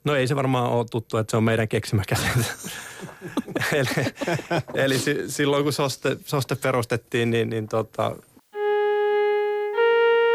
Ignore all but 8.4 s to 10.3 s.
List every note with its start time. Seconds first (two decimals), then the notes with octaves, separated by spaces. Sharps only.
8.56 G#4
9.74 A#4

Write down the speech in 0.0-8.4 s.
No ei se varmaan ole tuttu, että se on meidän keksimä käsite. eli, eli silloin kun SOSTE, SOSTE perustettiin, niin, niin tota,